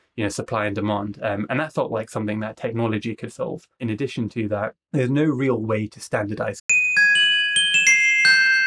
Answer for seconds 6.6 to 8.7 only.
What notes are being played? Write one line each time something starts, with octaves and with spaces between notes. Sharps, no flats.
D#7
G#6
F#7
G7
E7
C7
G6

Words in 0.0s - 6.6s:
you know supply and demand, um, and that felt like something that technology could solve. In addition to that, there's no real way to standardize